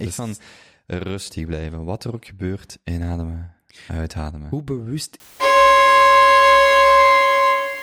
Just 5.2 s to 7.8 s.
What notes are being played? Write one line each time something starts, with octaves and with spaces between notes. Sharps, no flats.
C#5 C6